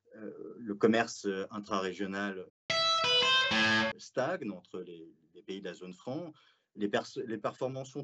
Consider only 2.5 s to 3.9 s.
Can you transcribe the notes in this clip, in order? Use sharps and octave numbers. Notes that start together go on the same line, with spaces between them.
E5
B4
C5
A2